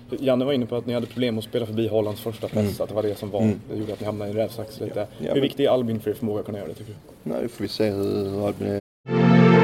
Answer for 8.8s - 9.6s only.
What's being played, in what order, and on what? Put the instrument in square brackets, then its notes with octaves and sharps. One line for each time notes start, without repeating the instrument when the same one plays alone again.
[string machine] C3 F3 A#3 A4